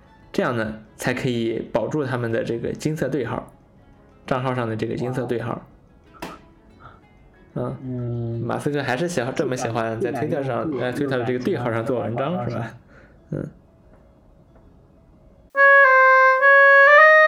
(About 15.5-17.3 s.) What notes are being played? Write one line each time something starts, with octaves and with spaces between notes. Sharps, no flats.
C#5
C5
C#5
D5
D#5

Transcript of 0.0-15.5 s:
这样呢才可以保住他们的这个金色对号，账号上的这个金色对号。嗯，嗯，马斯克还是喜欢这么喜欢在推特上，在推特的这个对号上做文章是吧？嗯，